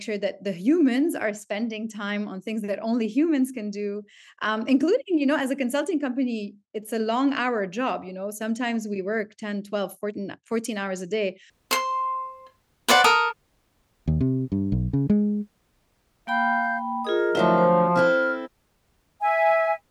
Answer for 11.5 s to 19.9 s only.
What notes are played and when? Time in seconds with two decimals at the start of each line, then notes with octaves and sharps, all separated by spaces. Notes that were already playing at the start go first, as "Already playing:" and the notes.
11.71 C5 C6
12.88 B4 C5 D5 F#5
13.04 A4 A#4 D#6
14.08 D#2
14.21 C3
14.52 G2
14.72 B1
14.93 C#3
15.10 G#3
16.27 A#3 F5 G5 B5 G6
17.05 F4 G#4 A#4 D#5 D#6
17.35 D3 F3 F#3 A3 E4 E5
17.58 C5
17.96 C4 E4 A4 F6
19.21 E5 G#5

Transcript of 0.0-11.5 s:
sure that the humans are spending time on things that only humans can do um, including you know as a consulting company it's a long hour job you know? Sometimes we work 10 12 14, 14 hours a day.